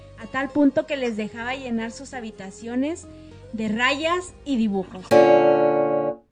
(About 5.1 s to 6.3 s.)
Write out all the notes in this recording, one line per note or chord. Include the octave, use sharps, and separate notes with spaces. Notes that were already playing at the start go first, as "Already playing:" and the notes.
A#2 D3 C#4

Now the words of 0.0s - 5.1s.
a tal punto que les dejaba llenar sus habitaciones de rayas y dibujos.